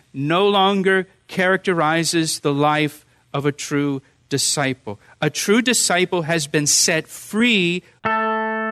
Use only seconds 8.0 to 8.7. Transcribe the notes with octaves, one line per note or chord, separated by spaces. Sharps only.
A3 A4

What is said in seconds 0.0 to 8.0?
no longer characterizes the life of a true disciple. A true disciple has been set free